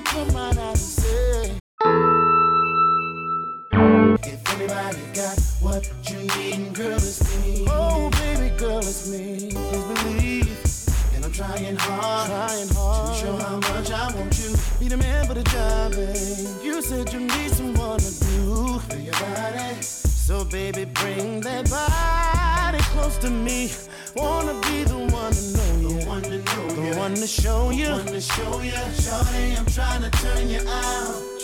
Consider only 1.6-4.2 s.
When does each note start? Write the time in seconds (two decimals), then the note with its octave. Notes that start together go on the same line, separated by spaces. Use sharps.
1.81 E2 A4 E6
3.73 G2 A3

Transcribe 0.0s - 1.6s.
come right out and say,